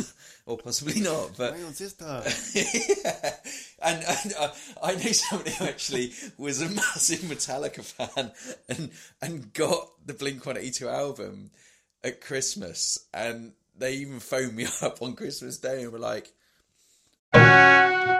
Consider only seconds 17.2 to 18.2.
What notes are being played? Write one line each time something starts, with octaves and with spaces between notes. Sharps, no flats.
C#2 A#2 D#3 C#4 F#4 F#5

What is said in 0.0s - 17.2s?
or possibly not. But My own sister. yeah. And, and uh, I know somebody who actually was a massive Metallica fan and and got the Blink One Eighty Two album at Christmas, and they even phoned me up on Christmas Day and were like,